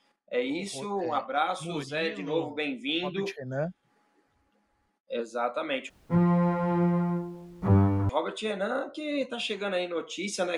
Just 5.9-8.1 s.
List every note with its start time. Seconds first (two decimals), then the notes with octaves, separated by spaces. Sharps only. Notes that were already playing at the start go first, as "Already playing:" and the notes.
6.12 F3
7.64 G2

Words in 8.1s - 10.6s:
Robert Renan, que tá chegando aí notícia, né?